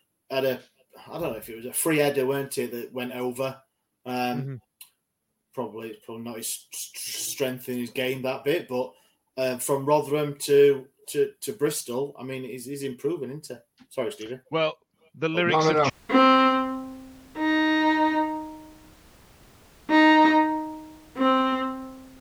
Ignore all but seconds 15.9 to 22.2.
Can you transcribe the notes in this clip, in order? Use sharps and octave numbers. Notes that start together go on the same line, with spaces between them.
C4
D#4
D#4
C4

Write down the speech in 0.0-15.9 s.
had a. I don't know if it was a free header, weren't it, that went over. Um, Mhm. Probably, probably not his strength in his game that bit, but uh, from Rotherham to, to to Bristol, I mean, he's, he's improving, isn't he? Sorry, Stevie. Well, the no, lyrics no, have no.